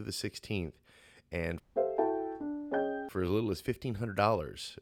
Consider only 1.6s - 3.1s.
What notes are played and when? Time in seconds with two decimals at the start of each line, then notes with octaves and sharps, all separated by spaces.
1.76 G4 A4 C5 E5 F5
1.98 E4 F#4 A4 E5 G5 A5
2.40 D4
2.71 C#4 G#4 D#5 G5 G6